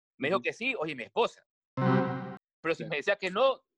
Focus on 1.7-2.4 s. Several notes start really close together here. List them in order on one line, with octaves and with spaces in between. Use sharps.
C3 F#3 G3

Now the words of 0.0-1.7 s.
Me dijo que sí, oye, mi esposa.